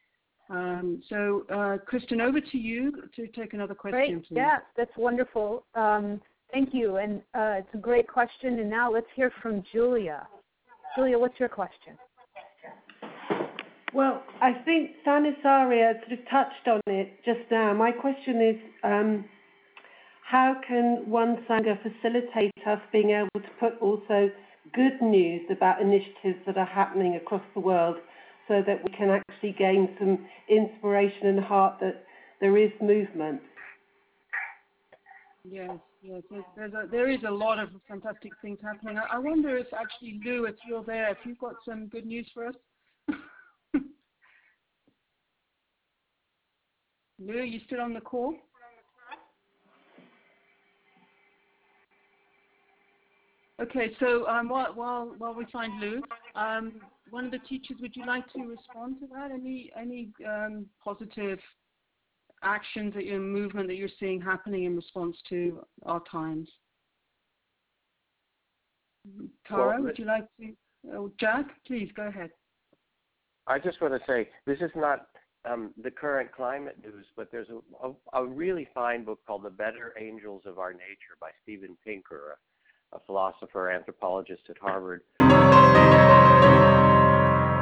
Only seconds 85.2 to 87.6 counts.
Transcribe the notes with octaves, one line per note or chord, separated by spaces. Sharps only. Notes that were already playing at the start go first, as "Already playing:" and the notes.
Already playing: F2 C3 D#3 G3
C#5
C5
F2 C3 D#3 G3 D#5
C#5
C5
C5
F2 C3 D#3 G3 C#5